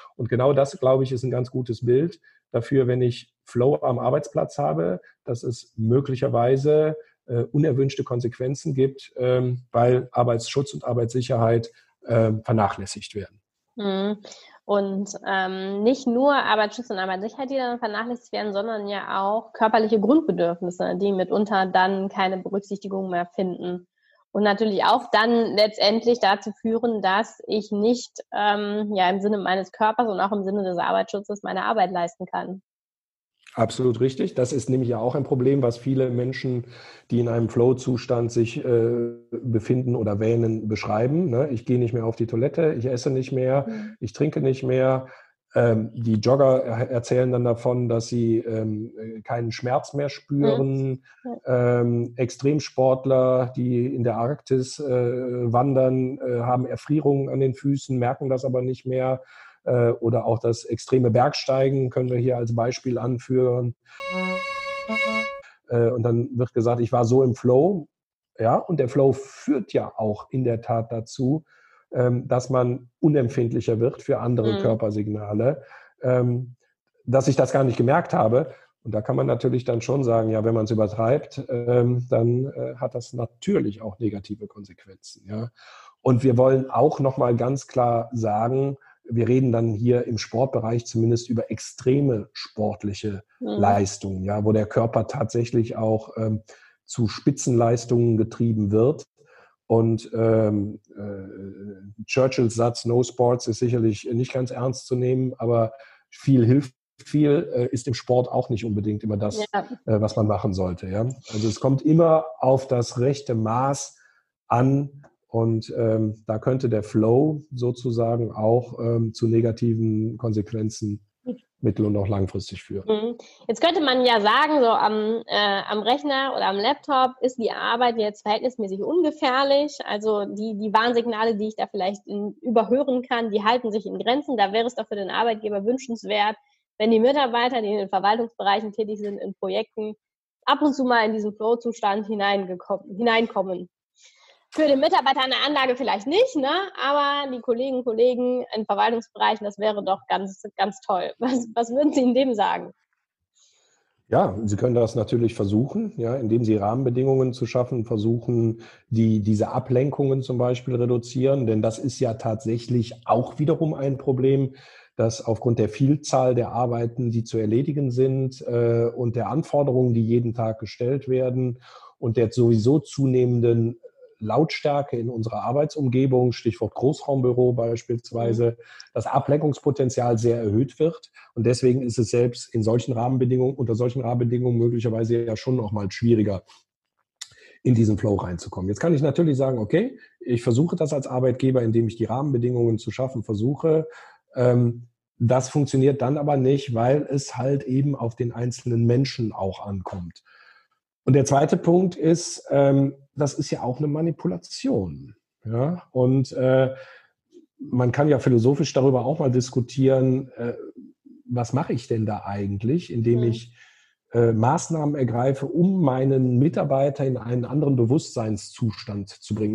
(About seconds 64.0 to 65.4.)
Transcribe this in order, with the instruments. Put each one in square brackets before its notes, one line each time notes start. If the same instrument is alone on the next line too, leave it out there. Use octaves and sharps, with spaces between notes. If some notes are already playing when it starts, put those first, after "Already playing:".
Already playing: [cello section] C#5
[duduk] F#3
[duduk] A3 [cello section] C#5
[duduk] A3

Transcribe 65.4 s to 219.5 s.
Äh, und dann wird gesagt, ich war so im Flow. Ja, und der Flow führt ja auch in der Tat dazu, ähm, dass man unempfindlicher wird für andere mhm. Körpersignale, ähm, dass ich das gar nicht gemerkt habe. Und da kann man natürlich dann schon sagen, ja, wenn man es übertreibt, ähm, dann äh, hat das natürlich auch negative Konsequenzen. Ja. Und wir wollen auch nochmal ganz klar sagen, wir reden dann hier im Sportbereich zumindest über extreme sportliche mhm. Leistungen, ja, wo der Körper tatsächlich auch ähm, zu Spitzenleistungen getrieben wird. Und ähm, äh, Churchills Satz No Sports ist sicherlich nicht ganz ernst zu nehmen, aber viel hilft viel äh, ist im Sport auch nicht unbedingt immer das, ja. äh, was man machen sollte. Ja? Also es kommt immer auf das rechte Maß an, und ähm, da könnte der Flow sozusagen auch ähm, zu negativen Konsequenzen mittel- und auch langfristig führen. Mhm. Jetzt könnte man ja sagen, so am, äh, am Rechner oder am Laptop ist die Arbeit jetzt verhältnismäßig ungefährlich. Also die, die Warnsignale, die ich da vielleicht in, überhören kann, die halten sich in Grenzen. Da wäre es doch für den Arbeitgeber wünschenswert, wenn die Mitarbeiter, die in den Verwaltungsbereichen tätig sind, in Projekten, ab und zu mal in diesen Flow-Zustand hineinkommen für den Mitarbeiter eine Anlage vielleicht nicht, ne? aber die Kollegen, Kollegen in Verwaltungsbereichen, das wäre doch ganz, ganz toll. Was, was würden Sie in dem sagen? Ja, Sie können das natürlich versuchen, ja, indem Sie Rahmenbedingungen zu schaffen, versuchen, die diese Ablenkungen zum Beispiel reduzieren, denn das ist ja tatsächlich auch wiederum ein Problem, dass aufgrund der Vielzahl der Arbeiten, die zu erledigen sind äh, und der Anforderungen, die jeden Tag gestellt werden und der sowieso zunehmenden Lautstärke in unserer Arbeitsumgebung, Stichwort Großraumbüro beispielsweise, das Ablenkungspotenzial sehr erhöht wird. Und deswegen ist es selbst in solchen Rahmenbedingungen, unter solchen Rahmenbedingungen möglicherweise ja schon noch mal schwieriger, in diesen Flow reinzukommen. Jetzt kann ich natürlich sagen, okay, ich versuche das als Arbeitgeber, indem ich die Rahmenbedingungen zu schaffen versuche. Ähm, das funktioniert dann aber nicht, weil es halt eben auf den einzelnen Menschen auch ankommt. Und der zweite Punkt ist, ähm, das ist ja auch eine Manipulation. Ja? Und äh, man kann ja philosophisch darüber auch mal diskutieren, äh, was mache ich denn da eigentlich, indem mhm. ich äh, Maßnahmen ergreife, um meinen Mitarbeiter in einen anderen Bewusstseinszustand zu bringen.